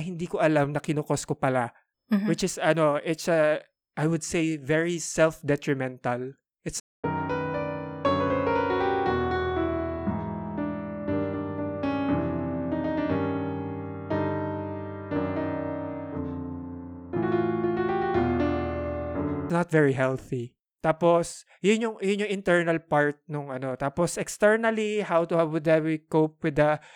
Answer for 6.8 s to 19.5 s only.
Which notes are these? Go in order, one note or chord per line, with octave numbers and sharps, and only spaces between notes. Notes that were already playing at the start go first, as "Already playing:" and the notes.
F#2 D#3 A#4
B4
D5
F#2 D3 C#5
B4
C5
A#4
B4
F#4
G4
E2 B2 F#4
F#4
E4
G#2 E3
D4
G2 D#3 D4
D4
D4
C#4
F2 C3 E3 D4
D#4
D#4
D4
G2 D#3 C#4
G2 D3 D#4
F#2 D#3 D4
D#4
F2 D3
A2 E3 F4
F#4
F4
F4
F#4
G4
F#4
E2 B2 F4
D4
F#2 D3